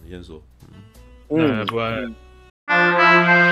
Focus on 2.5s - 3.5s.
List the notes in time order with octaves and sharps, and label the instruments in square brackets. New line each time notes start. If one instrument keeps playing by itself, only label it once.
[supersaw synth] F3 [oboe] D4
[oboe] E4
C5